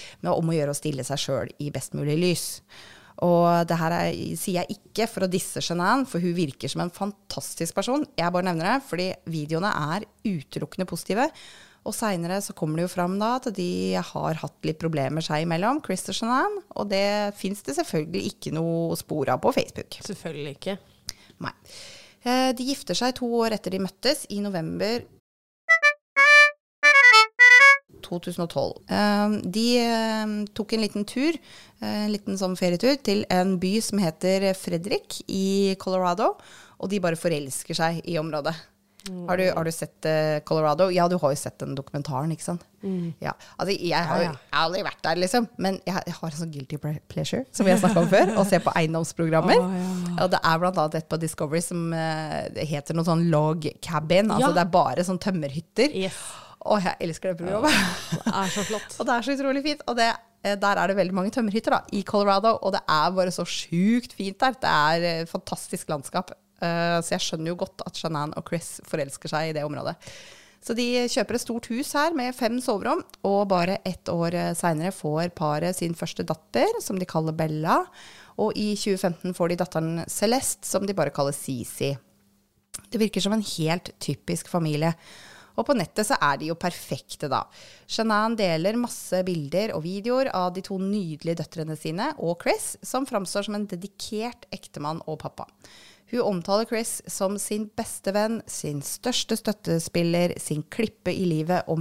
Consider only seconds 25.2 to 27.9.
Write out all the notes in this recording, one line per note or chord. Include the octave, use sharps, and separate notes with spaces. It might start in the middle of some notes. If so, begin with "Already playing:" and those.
E5
D5
C#5
D5
D5
C#5
B4
A4
B4
B4
C#5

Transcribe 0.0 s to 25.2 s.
men om å gjøre å stille seg sjøl i best mulig lys. Og det her er, sier jeg ikke for å disse Shanann, for hun virker som en fantastisk person. Jeg bare nevner det, fordi videoene er utelukkende positive. Og seinere så kommer det jo fram da at de har hatt litt problemer seg imellom, Chris og Shanann. Og det fins det selvfølgelig ikke noe spor av på Facebook. Selvfølgelig ikke. Nei. Eh, De gifter seg to år etter de møttes, i november